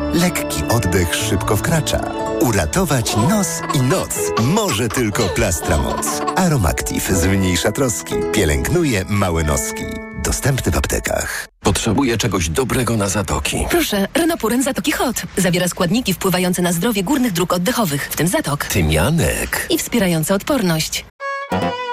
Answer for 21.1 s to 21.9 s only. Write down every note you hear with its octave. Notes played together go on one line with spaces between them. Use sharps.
C#5
F#2 B4
F2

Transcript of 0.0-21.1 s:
Lekki oddech szybko wkracza. Uratować nos i noc może tylko plastra moc. Aromactive zmniejsza troski. Pielęgnuje małe noski. Dostępny w aptekach. Potrzebuję czegoś dobrego na zatoki. Proszę, Renopuren Zatoki Hot. Zawiera składniki wpływające na zdrowie górnych dróg oddechowych, w tym zatok. Tymianek. I wspierające odporność.